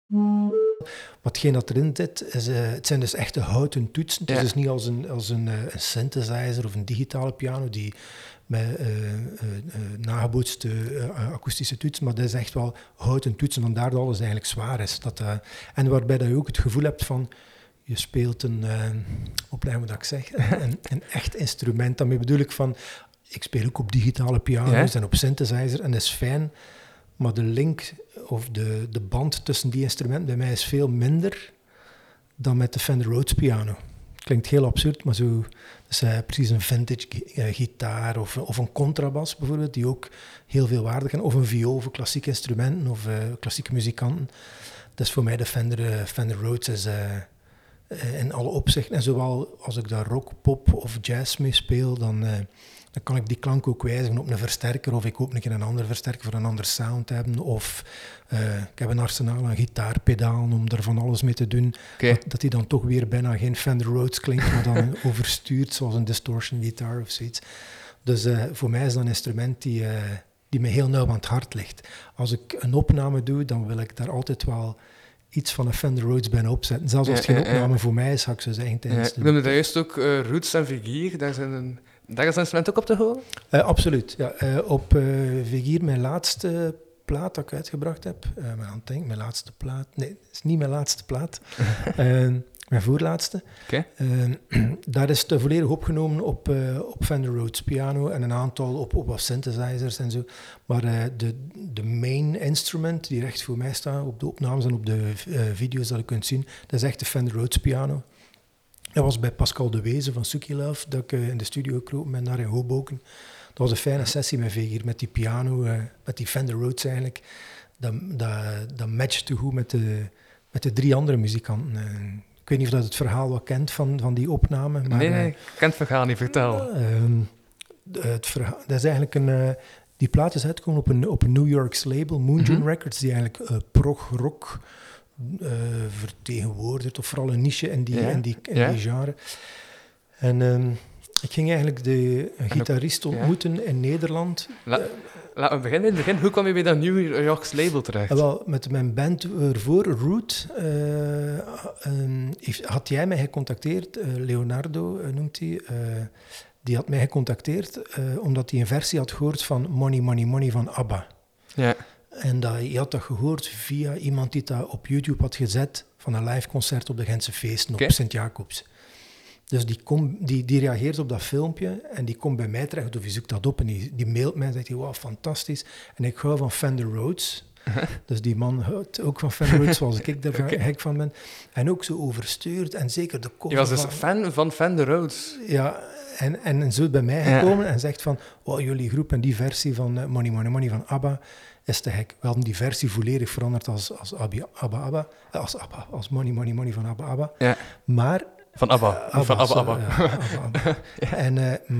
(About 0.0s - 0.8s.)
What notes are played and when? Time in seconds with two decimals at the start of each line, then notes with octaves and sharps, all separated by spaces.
0.11 G#3
0.51 A4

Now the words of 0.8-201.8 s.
Maar hetgeen dat erin zit, is, eh, het zijn dus echte houten toetsen. Ja. Het is niet als, een, als een, eh, een synthesizer of een digitale piano die met nagebootste eh, akoestische toetsen, maar dat is echt wel houten toetsen, vandaar dat alles eigenlijk zwaar is. Dat, en waarbij dat je ook het gevoel hebt van, je speelt een, uh, dat ik zeg, een, een echt instrument. Daarmee bedoel ik van, ik speel ook op digitale piano's Ja. en op synthesizer en dat is fijn, maar de link of de, de band tussen die instrumenten bij mij is veel minder dan met de Fender Rhodes piano. Klinkt heel absurd, maar zo dus, eh, precies een vintage eh, gitaar of, of een contrabas bijvoorbeeld, die ook heel veel waarde kan. Of een viool voor klassieke instrumenten of eh, klassieke muzikanten. Is voor mij de Fender, Fender Rhodes is, in alle opzichten. En zowel als ik daar rock, pop of jazz mee speel, dan, dan kan ik die klank ook wijzigen op een versterker. Of ik hoop een keer een andere versterker voor een andere sound te hebben. Of eh, ik heb een arsenaal aan gitaarpedalen om er van alles mee te doen. Dat, dat die dan toch weer bijna geen Fender Rhodes klinkt, maar dan overstuurt zoals een distortion gitaar of zoiets. Dus eh, voor mij is dat een instrument die, eh, die me heel nauw aan het hart ligt. Als ik een opname doe, dan wil ik daar altijd wel iets van een Fender Rhodes bijna opzetten. Zelfs als het geen opname voor mij is, ga ik zo zeggen Ja, tijdens ik de... noemde daar juist ook Roots en Vigier. Daar, zijn een, daar is een instrument ook op te horen? Eh, absoluut. Ja. Eh, op eh Vigier, mijn laatste plaat dat ik uitgebracht heb, eh het denken, mijn laatste plaat, nee, het is niet mijn laatste plaat, Eh, mijn voorlaatste. Eh, daar is het volledig opgenomen op, eh, op Fender Rhodes piano en een aantal op, op wat synthesizers en zo. Maar eh, de, de main instrument die recht voor mij staat op de opnames en op de eh, video's dat je kunt zien, dat is echt de Fender Rhodes piano. Dat was bij Pascal de Wezen van Suki Love, dat ik eh, in de studio gekropen ben daar in Hoboken. Dat was een fijne sessie met Vegier, met die piano, eh, met die Fender Rhodes eigenlijk. Dat, dat, dat matchte goed met de, met de drie andere muzikanten. Eh, ik weet niet of dat het verhaal wat kent van, van die opname. Maar, nee, nee, ik ken het verhaal niet. Vertel. Ehm, het verhaal, dat is eigenlijk een... die plaat is uitgekomen op een, op een New Yorks label, Moon Dune Mhm. Records, die eigenlijk eh, prog-rock eh, vertegenwoordigt, of vooral een niche in die, Ja, in die, in ja. die genre. En ehm, ik ging eigenlijk de een gitarist ja. ontmoeten in Nederland. La- Laten we beginnen in het begin. Hoe kwam je bij dat New Yorks label terecht? En wel, met mijn band ervoor, Root, eh, heeft- had jij mij gecontacteerd, eh, Leonardo eh, noemt hij, eh, die had mij gecontacteerd eh, omdat hij een versie had gehoord van Money, Money, Money van ABBA. Ja. En dat, je had dat gehoord via iemand die dat op YouTube had gezet van een live concert op de Gentse feesten op Sint-Jacobs. Dus die, kom, die, die reageert op dat filmpje en die komt bij mij terecht of die zoekt dat op en die, die mailt mij en zegt hij, wow, fantastisch. En ik hou van Fender Rhodes. Dus die man houdt ook van Fender Rhodes, zoals ik daar Oké. gek van ben. En ook zo overstuurd en zeker de Je was dus van- fan van Fender Rhodes. ja, en, en zo bij mij Ja. gekomen en zegt van, wow, jullie groep en die versie van eh, Money Money Money van ABBA is te gek. We hadden die versie volledig veranderd als, als Abba, Abba Abba, eh, als ABBA, als Money Money Money van ABBA Abba. Ja. Maar... Van ABBA. eh, van ABBA, sorry, ABBA. ja, Abba, Abba. En,